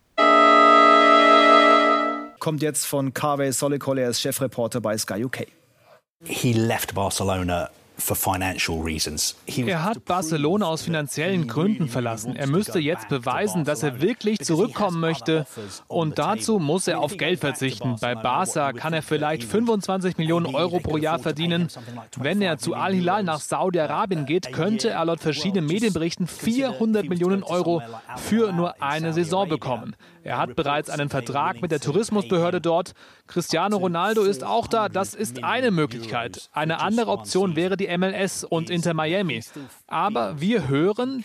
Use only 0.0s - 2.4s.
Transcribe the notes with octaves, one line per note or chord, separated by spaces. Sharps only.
A#3 D4 G#4 D#5 E5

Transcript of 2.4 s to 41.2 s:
kommt jetzt von Carvey Solikole, ist Chefreporter bei Sky UK. He left Barcelona er hat Barcelona aus finanziellen Gründen verlassen. Er müsste jetzt beweisen, dass er wirklich zurückkommen möchte. Und dazu muss er auf Geld verzichten. Bei Barca kann er vielleicht 25 Millionen Euro pro Jahr verdienen. Wenn er zu Al-Hilal nach Saudi-Arabien geht, könnte er laut verschiedenen Medienberichten 400 Millionen Euro für nur eine Saison bekommen. Er hat bereits einen Vertrag mit der Tourismusbehörde dort. Cristiano Ronaldo ist auch da. Das ist eine Möglichkeit. Eine andere Option wäre die MLS und Inter Miami. Aber wir hören,